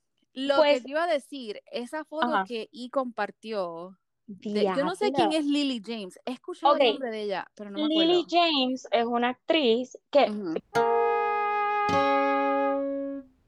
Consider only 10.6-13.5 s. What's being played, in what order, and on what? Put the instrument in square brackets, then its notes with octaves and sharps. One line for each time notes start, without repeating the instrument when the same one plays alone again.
[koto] A#3 [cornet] G#4
[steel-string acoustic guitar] C#4 C#5